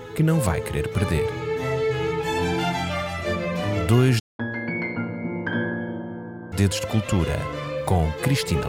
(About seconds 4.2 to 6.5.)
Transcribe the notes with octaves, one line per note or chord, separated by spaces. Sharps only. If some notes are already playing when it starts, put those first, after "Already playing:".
A#2 G#6
C7
F3 C#7
C7
A#2 F6
F3
G6
A#2 G#6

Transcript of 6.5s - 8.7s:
Dedos de Cultura com Cristina